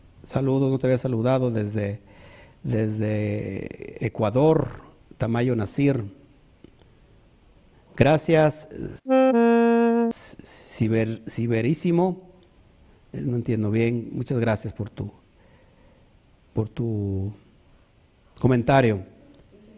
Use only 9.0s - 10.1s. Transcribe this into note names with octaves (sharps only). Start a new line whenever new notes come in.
C4
A#3